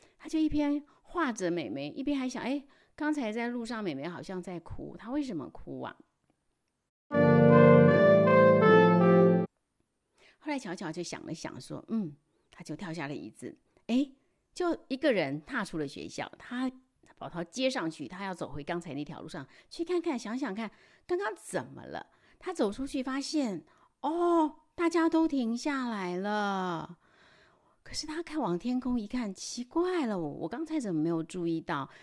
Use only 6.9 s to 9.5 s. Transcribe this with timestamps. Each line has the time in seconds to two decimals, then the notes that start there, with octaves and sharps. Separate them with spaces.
7.12 G2 D3 F3 A#3 D4 D5
7.50 C5
7.87 A2 E3 G3 D5
8.25 C5
8.62 A2 F3 C4 A4
9.00 G4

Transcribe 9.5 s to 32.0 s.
后来巧巧就想了想，说，嗯，他就跳下了椅子，哎，就一个人踏出了学校，他宝涛接上去，他要走回刚才那条路上去看看，想想看刚刚怎么了。他走出去，发现哦，大家都停下来了。可是他看往天空一看，奇怪了，我刚才怎么没有注意到？